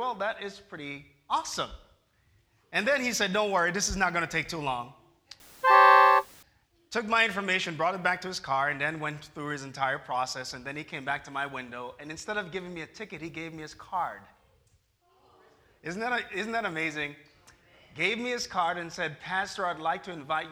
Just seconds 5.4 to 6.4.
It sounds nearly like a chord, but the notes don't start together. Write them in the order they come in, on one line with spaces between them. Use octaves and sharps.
C5 A5 G4 C#5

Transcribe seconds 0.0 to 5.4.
well, that is pretty Awesome. And then he said, Don't worry, this is not going to take too long.